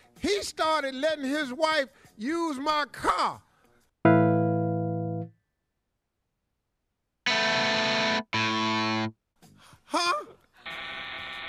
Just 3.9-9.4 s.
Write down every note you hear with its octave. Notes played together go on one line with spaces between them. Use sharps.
A2 E3 E4 B4 F5
A3 B3
A2